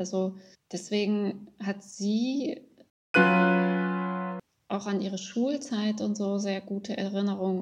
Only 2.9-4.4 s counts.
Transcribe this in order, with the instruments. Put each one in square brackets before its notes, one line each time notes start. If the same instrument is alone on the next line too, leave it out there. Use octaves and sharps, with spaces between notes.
[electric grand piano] F#3 C#4 F4 B4 F#6 D#7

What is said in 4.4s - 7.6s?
auch an ihre Schulzeit und so sehr gute Erinnerungen